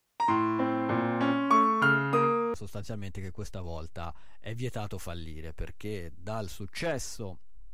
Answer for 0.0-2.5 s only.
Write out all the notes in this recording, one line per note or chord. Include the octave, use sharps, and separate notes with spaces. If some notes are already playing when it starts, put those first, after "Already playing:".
A#5
A2 C6
C4
A#2
C#4
A3 C#6
C#3 F6
A#3 D#6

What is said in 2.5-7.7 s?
sostanzialmente che questa volta è vietato fallire perché dal successo